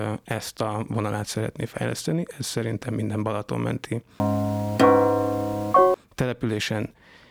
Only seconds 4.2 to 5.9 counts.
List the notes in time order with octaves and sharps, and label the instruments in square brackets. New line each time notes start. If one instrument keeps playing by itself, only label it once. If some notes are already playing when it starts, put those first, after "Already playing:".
Already playing: [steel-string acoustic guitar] G#2 [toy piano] C#4
[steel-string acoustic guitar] G#2 [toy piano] C#4 B4 G#5 C#6
[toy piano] F#4 C#5 F#5 C#6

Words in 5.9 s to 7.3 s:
településen